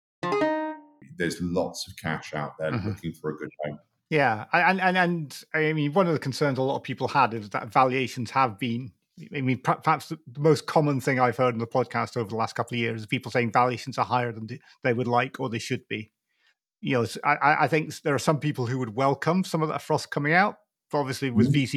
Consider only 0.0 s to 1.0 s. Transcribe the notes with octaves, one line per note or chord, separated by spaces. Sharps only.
F3
G#4
D#4